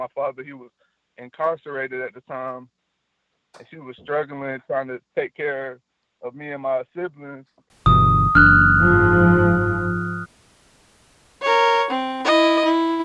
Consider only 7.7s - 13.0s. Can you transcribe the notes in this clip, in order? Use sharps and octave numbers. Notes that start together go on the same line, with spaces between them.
G1 B2 E3 D#6
F#1 E3 D4 F6 F#6
G#2 F3
A#4 C#5
C4
E4 D#5
E4